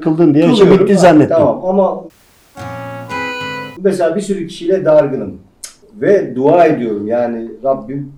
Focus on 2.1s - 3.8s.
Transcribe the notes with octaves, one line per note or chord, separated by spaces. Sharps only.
F2 A#2 C#4 F#5
C4 E4 G#4 B4 B5
G#2 D3 C4